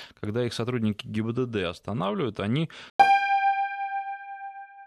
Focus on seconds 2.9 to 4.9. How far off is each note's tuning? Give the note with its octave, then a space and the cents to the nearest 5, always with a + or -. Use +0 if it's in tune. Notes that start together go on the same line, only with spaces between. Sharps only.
G5 +10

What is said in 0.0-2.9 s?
Когда их сотрудники ГИБДД останавливают, они